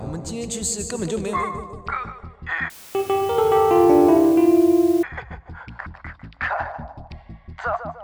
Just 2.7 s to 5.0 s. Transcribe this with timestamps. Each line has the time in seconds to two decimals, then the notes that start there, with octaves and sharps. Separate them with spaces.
2.95 G4
3.10 G4
3.29 A#4
3.38 A4
3.52 G4
3.71 F4
3.90 D4
4.08 E4
4.37 F4